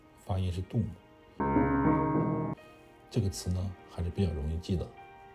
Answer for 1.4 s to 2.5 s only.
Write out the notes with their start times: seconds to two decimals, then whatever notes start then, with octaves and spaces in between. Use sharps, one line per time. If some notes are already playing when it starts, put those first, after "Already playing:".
Already playing: C#2
1.56 C#3
1.85 D#3
2.15 E1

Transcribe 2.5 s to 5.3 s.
这个词呢还是比较容易记的。